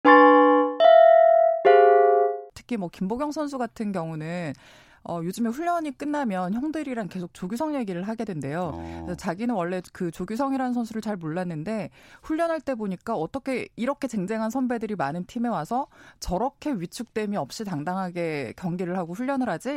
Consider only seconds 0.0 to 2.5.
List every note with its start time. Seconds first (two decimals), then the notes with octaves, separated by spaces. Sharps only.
0.05 D4 B4 G#5 C6 C#6 A6
0.80 E5 F5
1.65 G4 G#4 C5 F5